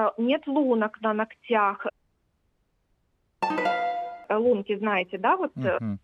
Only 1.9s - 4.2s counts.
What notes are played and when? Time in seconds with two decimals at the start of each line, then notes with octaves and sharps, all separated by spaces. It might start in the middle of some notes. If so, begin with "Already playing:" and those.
3.42 A5
3.50 D#4
3.58 B4
3.65 F5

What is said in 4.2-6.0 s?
Лунки, знаете, да, вот э,